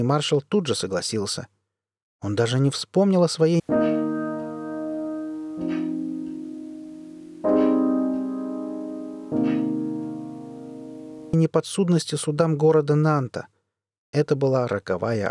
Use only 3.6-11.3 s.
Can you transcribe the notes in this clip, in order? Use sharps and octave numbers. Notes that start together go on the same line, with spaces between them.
D#3 A#3 D#4
F3 C4 D#4
G3 C4 D#4 G#4 D#5
C3 D#3 A#3